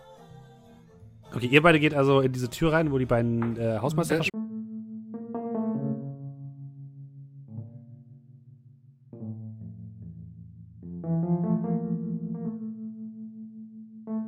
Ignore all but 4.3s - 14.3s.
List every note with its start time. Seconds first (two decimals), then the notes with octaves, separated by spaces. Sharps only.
4.34 A3
5.14 A#3
5.34 A#3
5.55 A3
5.75 C#3
7.48 A2
7.57 A#2
9.13 A#2
9.20 A2
9.61 F2
10.02 E2
10.82 F2
11.04 E3
11.23 F3
11.44 A3
11.64 A#3
12.34 A#3
12.45 A3
14.07 A3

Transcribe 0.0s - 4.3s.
Okay, ihr beide geht also in diese Tür rein, wo die beiden äh, Hausmeister Ich